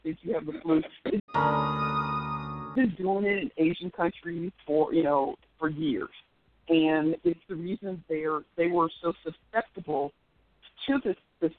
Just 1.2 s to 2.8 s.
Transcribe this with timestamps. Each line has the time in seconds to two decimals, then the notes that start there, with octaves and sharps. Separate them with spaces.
1.34 D2 C#4 D4 A#4 A#5 B5 D#6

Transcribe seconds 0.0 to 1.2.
think you have the flu, they've